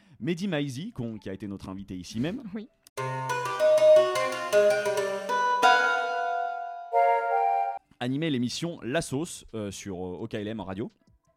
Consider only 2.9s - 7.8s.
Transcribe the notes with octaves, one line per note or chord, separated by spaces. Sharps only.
C3
B4
G4
D#4
D#4
F#4
C4
F4
G#3
G5
G3
G3
B4
B4 F5 F#5 G#5
A#4 C#5 F5 A#5
G5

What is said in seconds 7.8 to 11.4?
animait l'émission La Sauce euh, sur euh, OKLM en radio.